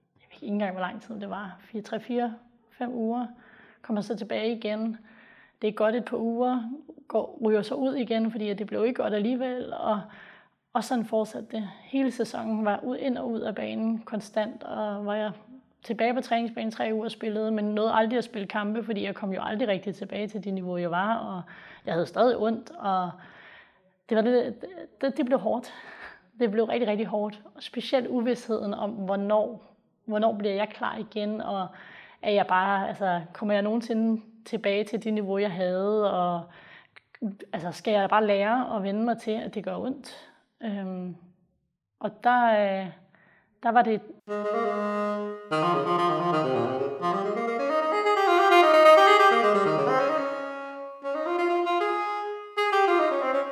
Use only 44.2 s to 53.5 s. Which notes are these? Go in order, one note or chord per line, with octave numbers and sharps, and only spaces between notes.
G#3
G#3
A#3
G#3
D#3
F3
C#3
F3
F3
D#3
F3
D#3
C3
A#2
C3
C#3
F3
G3
G#3
A#3
A#3
C#4
D#4
D#4
G#4
G#4
G4
F4
G4
F4
D#4
D#4
D#4
G4
G#4
G4
A#3
G#3
G3
D#3
C#3
C4
C#4
D#4
C#4
C#4
D#4
F4
F4
F4
F4
G#4
G#4
G4
F4
D#4
C#4
C4
C#4